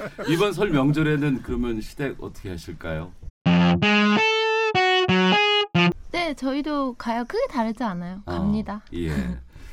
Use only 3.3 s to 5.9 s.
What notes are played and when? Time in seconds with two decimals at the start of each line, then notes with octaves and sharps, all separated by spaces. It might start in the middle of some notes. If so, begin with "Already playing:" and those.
3.46 F2
3.82 G#3
4.17 A4
4.75 F#4
5.09 F#3
5.32 G#4
5.75 F3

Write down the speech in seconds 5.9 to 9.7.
네, 저희도 가요. 크게 다르지 않아요. 어, 갑니다. 예.